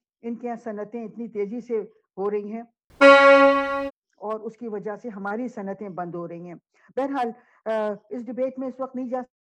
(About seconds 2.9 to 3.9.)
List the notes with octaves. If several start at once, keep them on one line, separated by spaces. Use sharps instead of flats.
C#4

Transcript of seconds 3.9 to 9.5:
اور اس کی وجہ سے ہماری صنعتیں بند ہو رہی ہیں۔ بہرحال اس ڈبیٹ میں اس وقت نہیں جا